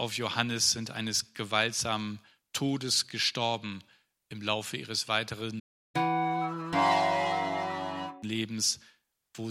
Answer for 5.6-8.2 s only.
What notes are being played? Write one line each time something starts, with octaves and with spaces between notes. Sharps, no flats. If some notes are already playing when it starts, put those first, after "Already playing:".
E3 F#5
F#2 F5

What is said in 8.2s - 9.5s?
Lebens, wo